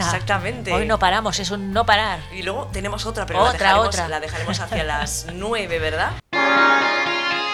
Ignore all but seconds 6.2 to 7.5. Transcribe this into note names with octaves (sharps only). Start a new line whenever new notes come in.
A#2 G3 C#4 F4 G#4
D#4
F4
F4
G#4